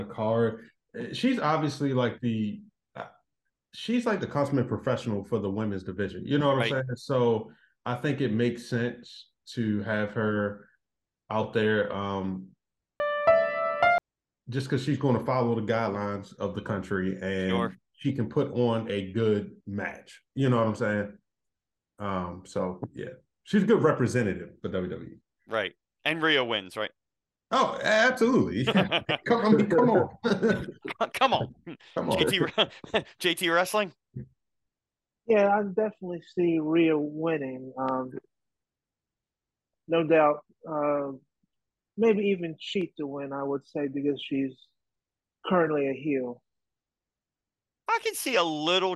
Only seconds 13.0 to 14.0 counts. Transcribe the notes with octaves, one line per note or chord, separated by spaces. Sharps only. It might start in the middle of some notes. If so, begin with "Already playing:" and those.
Already playing: D5
E5
F5